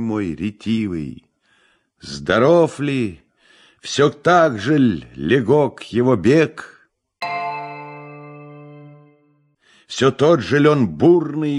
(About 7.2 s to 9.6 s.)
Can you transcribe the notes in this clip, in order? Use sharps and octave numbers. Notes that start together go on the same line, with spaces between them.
D3 C5 F5 A5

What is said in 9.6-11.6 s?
Все тот же ли он бурный